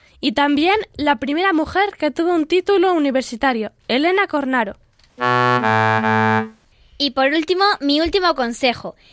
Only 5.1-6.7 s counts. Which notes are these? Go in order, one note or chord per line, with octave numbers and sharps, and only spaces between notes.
B2
A2
A2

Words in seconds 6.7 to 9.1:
Y por último, mi último consejo,